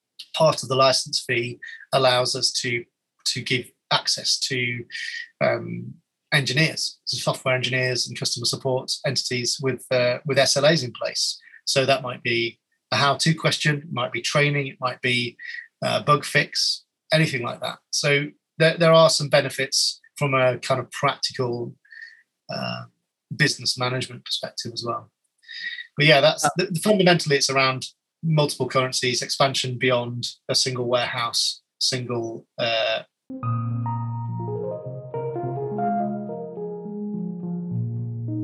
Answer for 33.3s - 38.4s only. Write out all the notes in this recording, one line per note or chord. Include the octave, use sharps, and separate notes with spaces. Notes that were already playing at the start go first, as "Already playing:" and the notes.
Already playing: C4
A#2 D#6
A#2
A#5
A#2
F3
F4
G#4
C3 A#4
C5
D#5
C3
C3 A#4
F4
C3
G#4
G#3
F5
F4 D#5
F3 A#4
F3 G#4
G#3
F3
F3
A#2
A#2
D#4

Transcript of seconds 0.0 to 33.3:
part of the license fee allows us to to give access to um, engineers, so software engineers and customer support entities with uh, with SLAs in place. So that might be a how-to question, it might be training, it might be a bug fix, anything like that. So there, there are some benefits from a kind of practical uh, business management perspective as well. But yeah, that's uh, the, fundamentally it's around multiple currencies, expansion beyond a single warehouse, single uh,